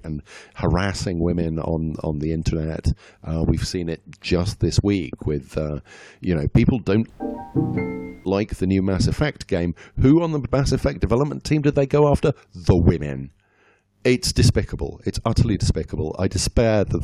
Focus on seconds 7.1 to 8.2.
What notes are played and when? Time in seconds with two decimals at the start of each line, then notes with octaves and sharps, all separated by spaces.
7.20 A#3 C4 D#4 A4 D5 G5
7.34 G5 A#5
7.54 F#2 B2 D#3
7.74 B1 C4 A4 C7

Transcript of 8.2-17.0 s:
like the new Mass Effect game. Who on the Mass Effect development team did they go after? The women it's despicable. It's utterly despicable. I despair the